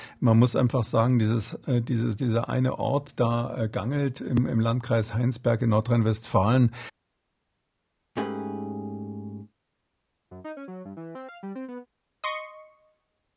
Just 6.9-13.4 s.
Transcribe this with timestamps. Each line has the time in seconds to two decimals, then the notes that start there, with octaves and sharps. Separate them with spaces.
8.17 G#2 A3 C#4 G4 G#4 B4
10.31 F#2
10.44 D#4
10.57 C#4
10.68 F#3
10.85 G2
10.97 E3
11.15 C4
11.29 F5
11.43 G3
11.55 C4
11.68 B3
12.24 D#5 C6 C#6 C#7